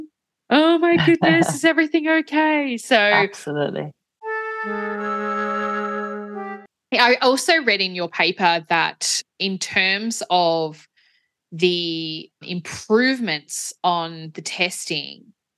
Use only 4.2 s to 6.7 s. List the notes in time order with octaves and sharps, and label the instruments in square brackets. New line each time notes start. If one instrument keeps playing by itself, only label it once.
[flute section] A4 [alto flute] A5
[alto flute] G#3
[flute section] C#5 E6
G4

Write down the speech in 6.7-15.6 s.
I also read in your paper that in terms of the improvements on the testing,